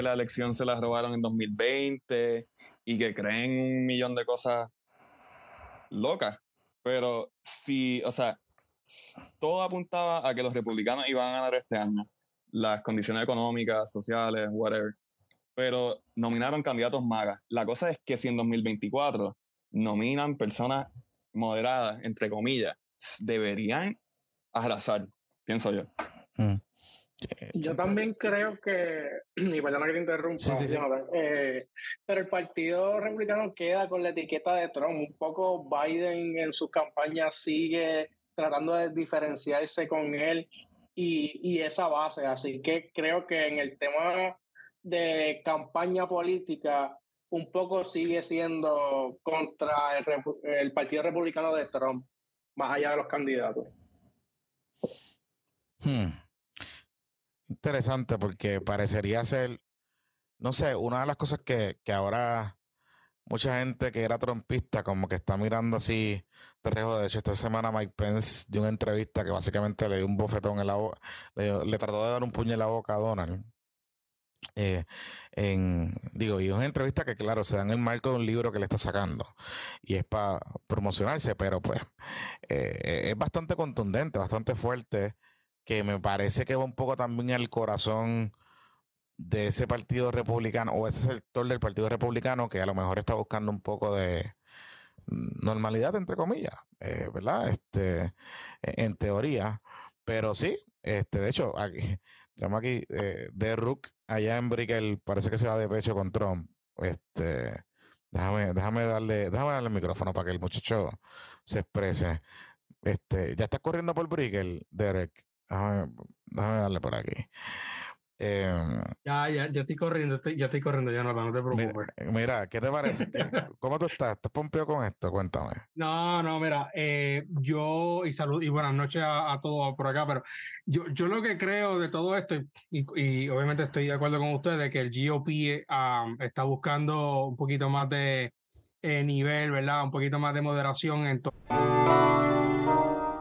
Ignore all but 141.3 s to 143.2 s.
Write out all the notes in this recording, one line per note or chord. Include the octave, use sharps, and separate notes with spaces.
B2 D3 D4 F#5 A5 D#6
E4 F#4
G3
A#3 D#4